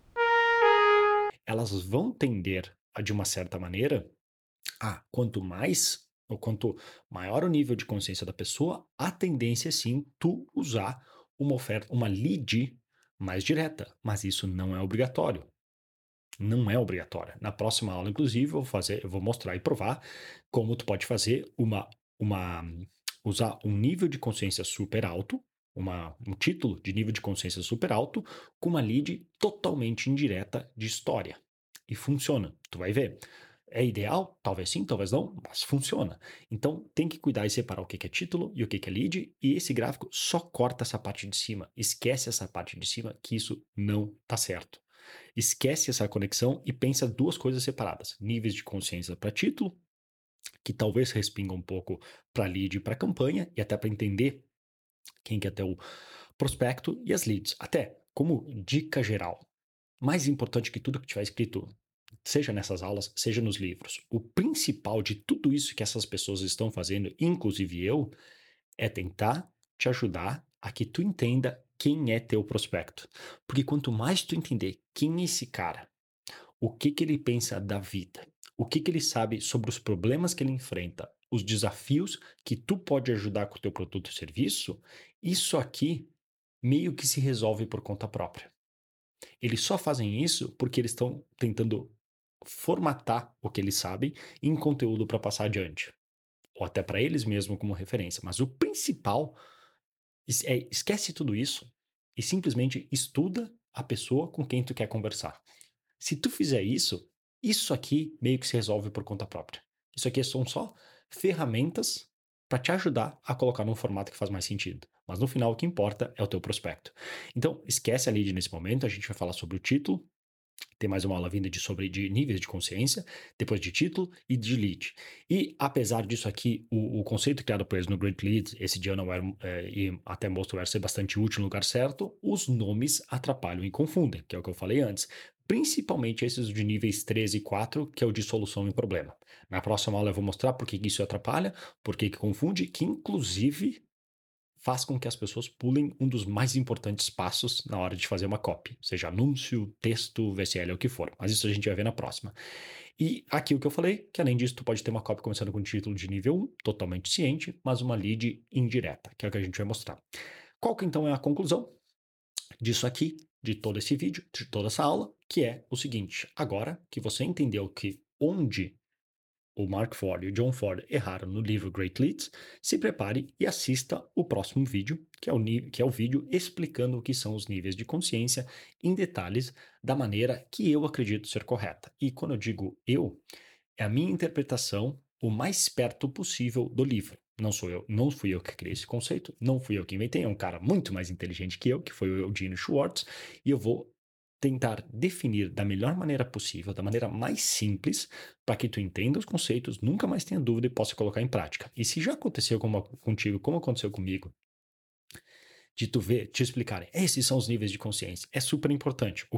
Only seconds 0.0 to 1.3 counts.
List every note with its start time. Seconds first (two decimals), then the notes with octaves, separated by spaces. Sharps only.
0.18 A#4
0.62 G#4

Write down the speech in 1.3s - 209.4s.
elas vão tender de uma certa maneira, ah, quanto mais ou quanto maior o nível de consciência da pessoa, a tendência é sim tu usar uma oferta, uma lead mais direta, mas isso não é obrigatório. Não é obrigatório. Na próxima aula, inclusive, eu vou fazer, eu vou mostrar e provar como tu pode fazer uma, uma usar um nível de consciência super alto, uma, um título de nível de consciência super alto, com uma lead totalmente indireta de história. E funciona, tu vai ver. É ideal? Talvez sim, talvez não, mas funciona. Então tem que cuidar e separar o que é título e o que é lead, e esse gráfico só corta essa parte de cima. Esquece essa parte de cima, que isso não tá certo. Esquece essa conexão e pensa duas coisas separadas: níveis de consciência para título, que talvez respinga um pouco para lead e para campanha, e até para entender quem quer ter o prospecto, e as leads. Até como dica geral, mais importante que tudo que tiver escrito, seja nessas aulas, seja nos livros, o principal de tudo isso que essas pessoas estão fazendo, inclusive eu, é tentar te ajudar a que tu entenda quem é teu prospecto. Porque quanto mais tu entender quem é esse cara, o que que ele pensa da vida, o que que ele sabe sobre os problemas que ele enfrenta os desafios que tu pode ajudar com o teu produto ou serviço, isso aqui meio que se resolve por conta própria. Eles só fazem isso porque eles estão tentando formatar o que eles sabem em conteúdo para passar adiante. Ou até para eles mesmos como referência. Mas o principal é esquece tudo isso e simplesmente estuda a pessoa com quem tu quer conversar. Se tu fizer isso, isso aqui meio que se resolve por conta própria. Isso aqui são só ferramentas para te ajudar a colocar num formato que faz mais sentido. Mas no final o que importa é o teu prospecto. Então, esquece a lead nesse momento, a gente vai falar sobre o título, tem mais uma aula vinda de sobre de níveis de consciência, depois de título e de lead. E apesar disso aqui, o, o conceito criado por eles no Great Lead, esse não era, é, e até mostro ser bastante útil no lugar certo, os nomes atrapalham e confundem, que é o que eu falei antes principalmente esses de níveis 3 e 4, que é o de solução em problema. Na próxima aula eu vou mostrar por que isso atrapalha, por que confunde, que inclusive faz com que as pessoas pulem um dos mais importantes passos na hora de fazer uma copy, seja anúncio, texto, VSL, o que for. Mas isso a gente vai ver na próxima. E aqui o que eu falei, que além disso, tu pode ter uma copy começando com título de nível 1, totalmente ciente, mas uma lead indireta, que é o que a gente vai mostrar. Qual que então é a conclusão disso aqui? de todo esse vídeo, de toda essa aula, que é o seguinte: agora que você entendeu que onde o Mark Ford e o John Ford erraram no livro Great Leads, se prepare e assista o próximo vídeo, que é o, que é o vídeo explicando o que são os níveis de consciência em detalhes da maneira que eu acredito ser correta. E quando eu digo eu, é a minha interpretação o mais perto possível do livro. Não sou eu, não fui eu que criei esse conceito, não fui eu que inventei, é um cara muito mais inteligente que eu, que foi o Eugene Schwartz, e eu vou tentar definir da melhor maneira possível, da maneira mais simples, para que tu entenda os conceitos, nunca mais tenha dúvida e possa colocar em prática. E se já aconteceu como, contigo, como aconteceu comigo, de tu ver, te explicarem, esses são os níveis de consciência, é super importante, o